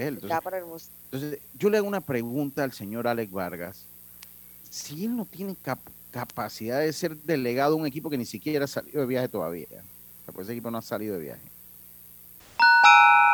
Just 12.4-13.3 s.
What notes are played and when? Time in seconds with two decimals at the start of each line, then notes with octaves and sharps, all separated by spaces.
12.60 A#5 F#6
12.84 G#5 A#5 E6 D7 D#7